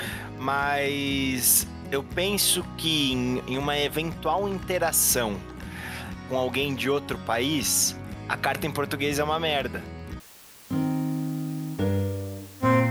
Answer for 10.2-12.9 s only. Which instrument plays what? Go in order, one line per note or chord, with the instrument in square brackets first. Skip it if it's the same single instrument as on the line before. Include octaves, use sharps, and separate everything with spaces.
[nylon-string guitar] D#3 C4
G2 D4 A#4
[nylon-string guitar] A#2 [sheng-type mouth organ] C4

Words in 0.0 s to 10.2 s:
Mas eu penso que em, em uma eventual interação com alguém de outro país, a carta em português é uma merda.